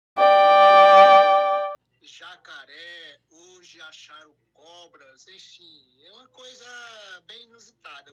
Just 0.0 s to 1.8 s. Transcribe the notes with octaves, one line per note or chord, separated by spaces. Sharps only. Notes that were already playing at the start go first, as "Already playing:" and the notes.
D5 G5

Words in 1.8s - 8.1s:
jacaré, hoje acharam cobras, enfim, é uma coisa bem inusitada